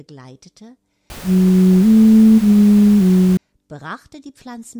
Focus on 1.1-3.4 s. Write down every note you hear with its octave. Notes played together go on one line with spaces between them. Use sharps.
F#3
A3
G#3
F#3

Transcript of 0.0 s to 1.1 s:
begleitete,